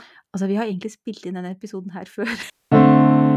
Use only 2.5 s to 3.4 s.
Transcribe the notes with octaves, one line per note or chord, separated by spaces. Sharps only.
D3 A3 C4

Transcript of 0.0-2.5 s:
altså vi har egentlig spilt inn denne episoden her før